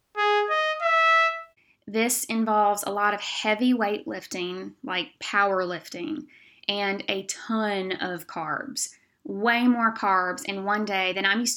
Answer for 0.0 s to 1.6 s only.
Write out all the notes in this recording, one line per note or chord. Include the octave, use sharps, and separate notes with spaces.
G#4
D#5
E5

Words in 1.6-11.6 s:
This involves a lot of heavy weightlifting, like powerlifting, and a ton of carbs way more carbs in one day than I'm used